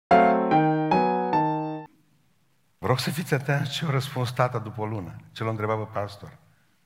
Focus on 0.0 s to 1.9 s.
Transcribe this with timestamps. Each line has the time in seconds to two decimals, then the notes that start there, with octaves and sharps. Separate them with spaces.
0.11 F#3 A3 C4 F5
0.51 D#3 G5
0.91 F#3 B3 G#5
1.33 D#3 A5